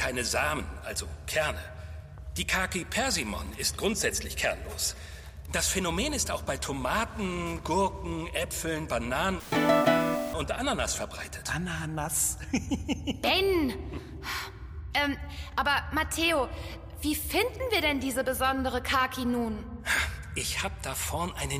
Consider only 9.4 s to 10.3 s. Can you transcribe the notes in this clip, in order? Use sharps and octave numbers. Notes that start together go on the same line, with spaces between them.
E3 B3 D4 A4
E5
E3 B3 D4 E5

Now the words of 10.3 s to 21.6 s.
und Ananas verbreitet. Ananas. Ben! Ähm, aber Matteo, wie finden wir denn diese besondere Kaki nun? Ich habe da vorn eine